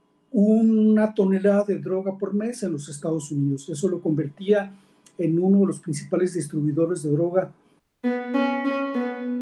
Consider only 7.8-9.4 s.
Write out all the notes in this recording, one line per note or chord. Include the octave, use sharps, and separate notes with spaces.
B3
C#4
C#4
B3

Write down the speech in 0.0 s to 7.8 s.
una tonelada de droga por mes en los Estados Unidos. Eso lo convertía en uno de los principales distribuidores de droga